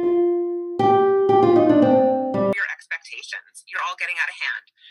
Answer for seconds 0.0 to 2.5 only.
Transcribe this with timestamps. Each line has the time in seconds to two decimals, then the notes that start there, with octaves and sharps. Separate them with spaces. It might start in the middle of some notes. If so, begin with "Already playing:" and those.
Already playing: F4
0.79 G4
1.29 G4
1.43 F4
1.56 D#4
1.69 D4
1.82 C4
2.34 G3